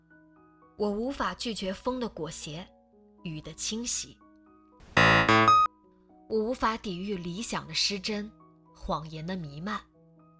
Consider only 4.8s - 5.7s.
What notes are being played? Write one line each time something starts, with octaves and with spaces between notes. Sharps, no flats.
A1
A2
D#6